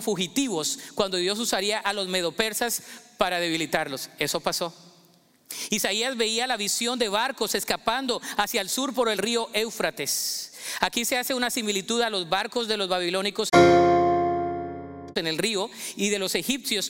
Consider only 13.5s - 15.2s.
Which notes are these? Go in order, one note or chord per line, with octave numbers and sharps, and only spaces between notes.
F2 C#3 F3 F4